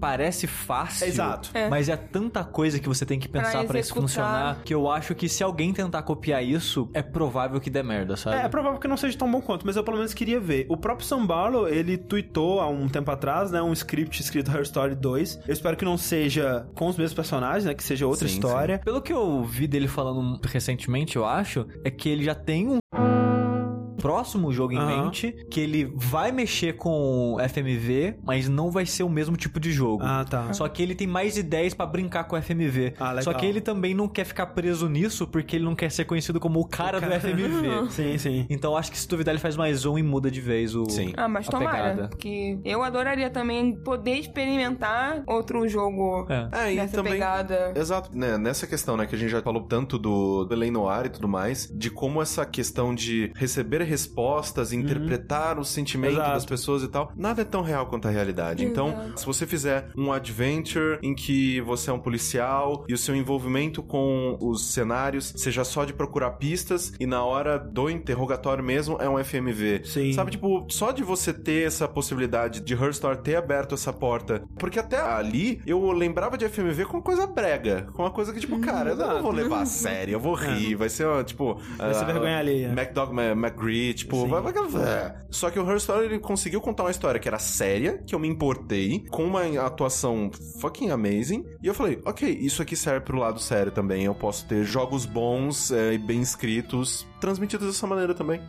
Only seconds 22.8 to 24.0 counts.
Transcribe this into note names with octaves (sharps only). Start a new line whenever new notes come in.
A2 B3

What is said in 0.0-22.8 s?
Parece fácil. Exato. É. Mas é tanta coisa que você tem que pensar Pra pra isso funcionar que eu acho que se alguém tentar copiar isso, é provável que dê merda, sabe? É, é provável que não seja tão bom quanto, mas eu pelo menos queria ver. O próprio Sam Barlow, ele tweetou há um tempo atrás, né, um script escrito Her Story 2. Eu espero que não seja com os mesmos personagens, né, que seja outra Sim, história. Pelo que eu vi dele falando recentemente, eu acho, é que ele já tem um